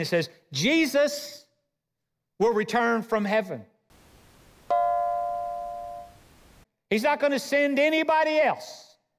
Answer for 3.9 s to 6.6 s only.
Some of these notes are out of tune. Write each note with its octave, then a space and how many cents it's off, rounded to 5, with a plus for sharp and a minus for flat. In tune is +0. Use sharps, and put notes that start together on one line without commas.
D5 +0 F5 +0 C6 -40